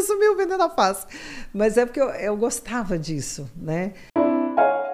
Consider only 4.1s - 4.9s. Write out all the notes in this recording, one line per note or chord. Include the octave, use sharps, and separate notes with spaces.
C4 D4 E4
C#5 D#5 F5 F#5 G#5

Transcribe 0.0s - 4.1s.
Sumiu vendendo a face. Mas é porque eu, eu gostava disso, né?